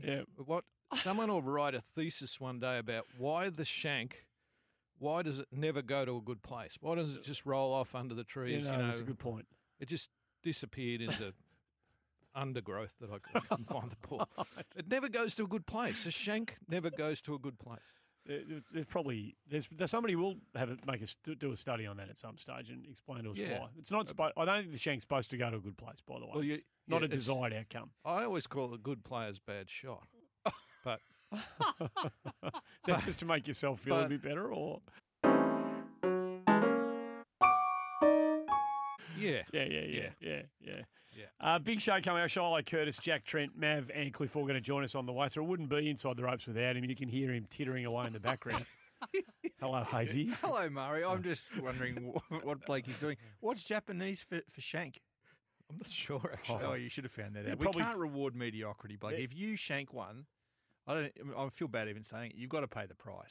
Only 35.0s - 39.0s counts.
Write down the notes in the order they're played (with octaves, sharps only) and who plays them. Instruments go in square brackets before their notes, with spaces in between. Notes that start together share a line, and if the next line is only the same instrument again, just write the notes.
[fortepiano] E3 G3 A3 C4 C#4 D#4
F#3
E3 G#3 A5
A#3 C#4
[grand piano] F#5 C#6 D6 D7
D#4 D5
G#5 C#6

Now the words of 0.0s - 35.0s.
Yeah. But what someone will write a thesis one day about why the shank. Why does it never go to a good place? Why does it just roll off under the Yeah, trees? no, you know, that's a good point. it just disappeared into undergrowth that I couldn't, couldn't find the ball. It never goes to a good place. A shank never goes to a good place. It's, there's probably there's, there's somebody will have it make us do- a study on that at some stage and explain to us Yeah. why. It's not. Uh, spo- I don't think the shank's supposed to go to a good place. By the way, Well, you- not yeah, a desired outcome. I always call a good player's bad shot. But Is that just to make yourself feel a bit better, or